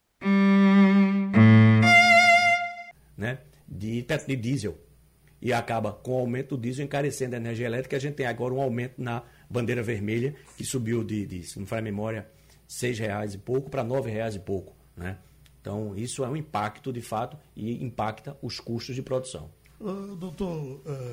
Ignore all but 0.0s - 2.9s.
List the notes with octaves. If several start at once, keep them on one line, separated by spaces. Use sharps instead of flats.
G3
A2
F5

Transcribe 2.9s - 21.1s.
né, de, de diesel. E acaba com o aumento do diesel encarecendo a energia elétrica. A gente tem agora um aumento na bandeira vermelha, que subiu de, de se não a memória, R$ reais e pouco para R$ reais e pouco. Né? Então, isso é um impacto de fato e impacta os custos de produção. Uh, doutor uh,